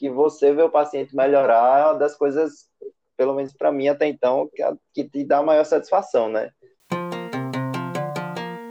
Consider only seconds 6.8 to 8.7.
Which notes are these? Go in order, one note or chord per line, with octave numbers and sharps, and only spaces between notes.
F3
A#3
C3
C3
F3
D3
F3
A#3